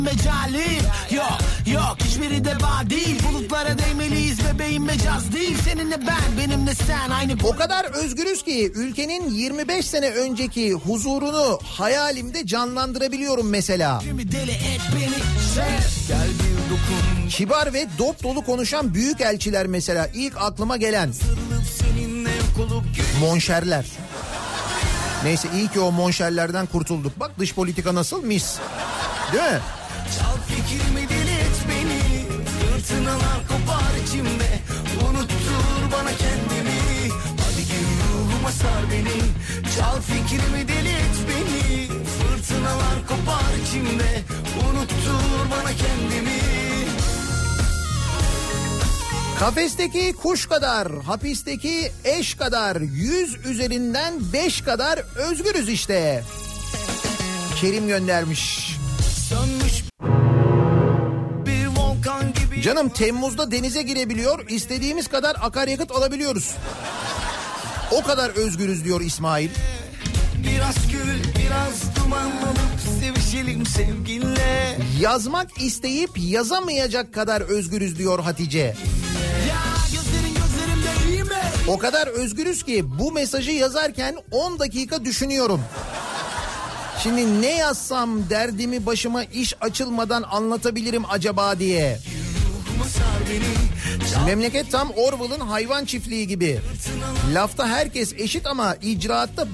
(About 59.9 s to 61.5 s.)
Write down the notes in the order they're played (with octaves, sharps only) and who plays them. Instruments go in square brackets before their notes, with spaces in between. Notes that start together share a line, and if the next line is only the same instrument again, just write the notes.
[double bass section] E2 A#2 C#3 E3